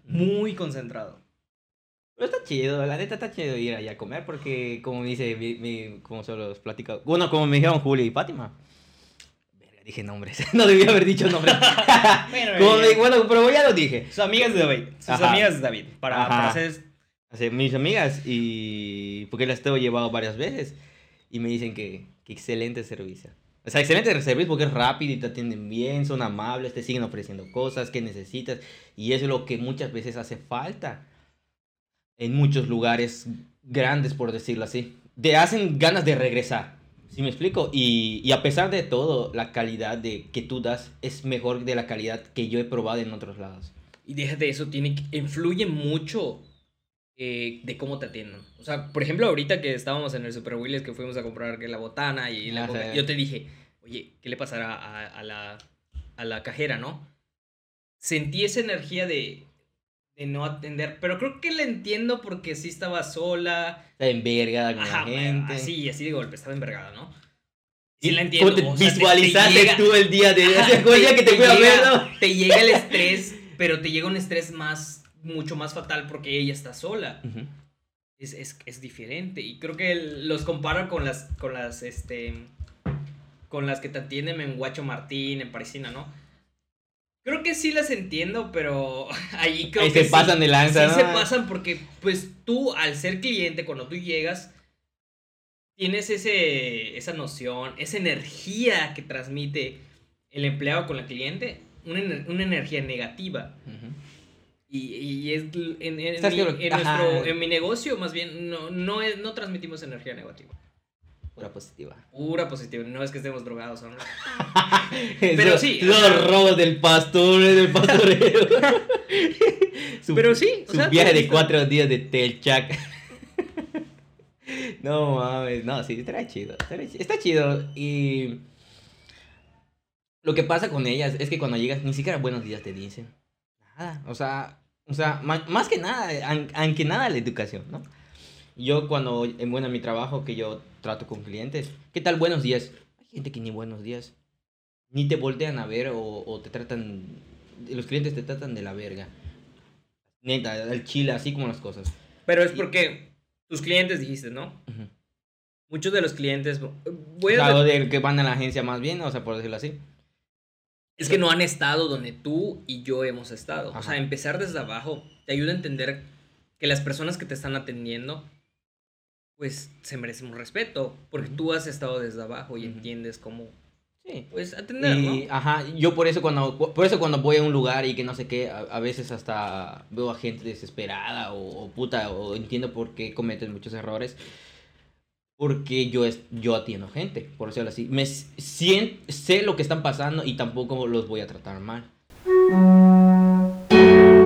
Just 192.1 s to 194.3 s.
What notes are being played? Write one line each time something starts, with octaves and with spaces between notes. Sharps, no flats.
F#4
F#3
F#2 A3 F#4 G#5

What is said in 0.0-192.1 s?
Muy concentrado. Pero está chido, la neta está chido ir allá a comer porque, como dice, mi, mi- como se los platicado, bueno, como me dijeron Julio y Fátima. Dije nombres, no debía haber dicho nombres. Bueno, me- bueno, pero ya lo dije. sus amigas de David. Sus Ajá. amigas de David. Para, para hacer. Así, mis amigas y porque las tengo llevado varias veces y me dicen que, que excelente servicio. O sea, excelente servicio porque es rápido y te atienden bien, son amables, te siguen ofreciendo cosas que necesitas y eso es lo que muchas veces hace falta en muchos lugares grandes, por decirlo así. Te hacen ganas de regresar, ¿sí me explico? Y, y a pesar de todo, la calidad de, que tú das es mejor de la calidad que yo he probado en otros lados. Y déjate eso, tiene influye mucho eh, de cómo te atiendan. O sea, por ejemplo, ahorita que estábamos en el Super Willis, que fuimos a comprar que la botana y la Ah, coca, yo te dije, oye, ¿qué le pasará a, a la, a la cajera, no? Sentí esa energía de, de no atender, pero creo que la entiendo porque sí estaba sola. Está envergada con Ajá, la gente. así, así de golpe, estaba envergada, ¿no? Sí la entiendo. ¿Cómo te o sea, te- te visualizaste llega- tú el día de Ajá, ese día que te, fui a verlo? Te llega el estrés, pero te llega un estrés más, mucho más fatal porque ella está sola. Es, es, es diferente. Y creo que los comparo con las, con las, este, con las que te atienden en Guacho Martín, en Parisina, ¿no? Creo que sí las entiendo, pero ahí creo Ahí que se sí- pasan de lanza, Sí ¿no? se pasan porque, pues, tú, al ser cliente, cuando tú llegas, tienes ese, esa noción, esa energía que transmite el empleado con el cliente, una, una energía negativa. Y, y es en, en en nuestro, en mi negocio, más bien, no, no, es, no transmitimos energía negativa. Pura positiva. Pura positiva. No es que estemos drogados, ¿no? Pero sí, o Los sea- robos del pastor, del pastorero. Su- Pero sí, o Su sea, viaje de cuatro días de Telchac. no mames, no, sí, estará chido, estará Está chido. Y lo que pasa con ellas es que cuando llegas ni siquiera buenos días te dicen. Nada, o sea, o sea, más que nada, aunque nada la educación, ¿no? Yo cuando, en bueno, en mi trabajo que yo trato con clientes, ¿qué tal buenos días? Hay gente que ni buenos días, ni te voltean a ver o, o te tratan, los clientes te tratan de la verga. Neta, el chile, así como las cosas. Pero es porque tus clientes dijiste, ¿no? Ujú. Muchos de los clientes. Voy O a o de que van a la agencia más bien, o sea, por decirlo así. Es que no han estado donde tú y yo hemos estado. O Ajá. sea, empezar desde abajo te ayuda a entender que las personas que te están atendiendo, pues se merecen un respeto. Porque tú has estado desde abajo y entiendes cómo, Sí. pues, atender, Y, ¿no? ajá, yo por eso cuando por eso cuando voy a un lugar y que no sé qué, a, a veces hasta veo a gente desesperada o, o puta, o entiendo por qué cometen muchos errores. Porque yo, es, yo atiendo gente, por decirlo así. Me sien- sé lo que están pasando y tampoco los voy a tratar mal.